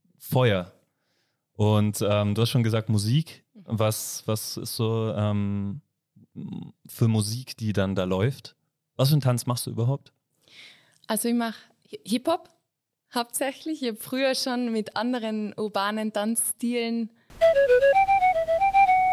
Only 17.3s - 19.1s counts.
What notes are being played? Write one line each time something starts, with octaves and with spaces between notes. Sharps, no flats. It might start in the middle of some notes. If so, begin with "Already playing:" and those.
E5
C#5
B4
C#5
G5
G5
F#5
E5
E5
G5
G5
F#5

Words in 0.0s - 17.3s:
Feuer. Und ähm, du hast schon gesagt Musik. Was, was ist so ähm, für Musik, die dann da läuft? Was für einen Tanz machst du überhaupt? Also ich mache Hip-Hop hauptsächlich. Ich habe früher schon mit anderen urbanen Tanzstilen